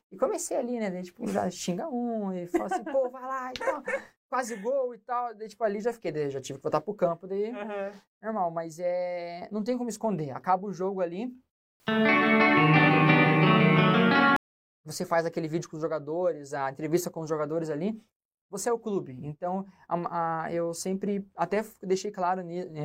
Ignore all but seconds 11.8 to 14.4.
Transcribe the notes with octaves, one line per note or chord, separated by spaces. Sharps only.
A3
D4 F#4
A3
D4 F#4
D#3
F#3 B3 D4 G4
D#3
F#3 B3 D4 G4
D#3
F#3 A3
D#3
F#3 A3
A#3
C#4 F#4